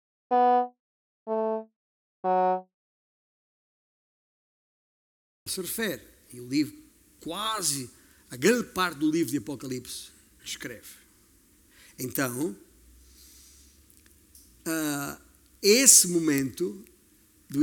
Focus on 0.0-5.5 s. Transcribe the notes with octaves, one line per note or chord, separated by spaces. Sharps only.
B3
A3
F#3